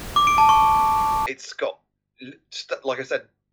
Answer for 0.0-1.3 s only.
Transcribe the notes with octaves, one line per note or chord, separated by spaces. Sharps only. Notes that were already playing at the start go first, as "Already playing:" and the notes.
D6
D7
A5
C#6